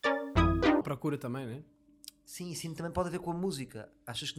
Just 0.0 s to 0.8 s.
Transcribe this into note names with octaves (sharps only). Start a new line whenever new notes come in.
C#4 A#4 D5 A6
G#1 F2 E4 D#6 G#6
D4 D#4 F4 G4 B4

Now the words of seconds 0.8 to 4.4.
procura também, né? Sim, sim, também pode haver com a música. Achas que